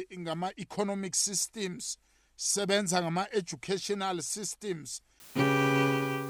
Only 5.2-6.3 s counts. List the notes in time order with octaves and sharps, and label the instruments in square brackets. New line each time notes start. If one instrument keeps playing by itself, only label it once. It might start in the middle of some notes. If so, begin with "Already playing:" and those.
[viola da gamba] C#3 G4 B4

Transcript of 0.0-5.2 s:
ngama economic systems sebenza ngama educational systems